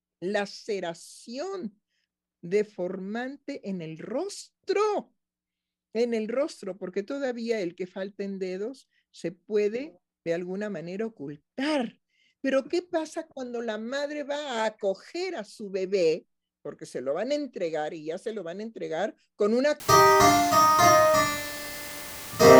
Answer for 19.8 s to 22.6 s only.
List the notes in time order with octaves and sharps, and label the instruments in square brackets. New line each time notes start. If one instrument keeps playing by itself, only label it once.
[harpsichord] D#4 G4
D4 F4
D#4
F4
D#4
D4
C3 G3 A#3 D#4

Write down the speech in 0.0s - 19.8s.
laceración deformante en el rostro, en el rostro, porque todavía el que falta en dedos se puede de alguna manera ocultar pero ¿qué pasa cuando la madre va a acoger a su bebé? Porque se lo van a entregar y ya se lo van a entregar con una